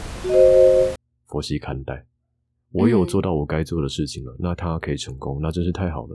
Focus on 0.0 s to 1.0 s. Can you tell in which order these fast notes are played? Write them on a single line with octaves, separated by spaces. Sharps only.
F#4 D#5 C5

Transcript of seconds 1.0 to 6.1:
佛系看待。我有做到我该做的事情了，那他可以成功，那真是太好了。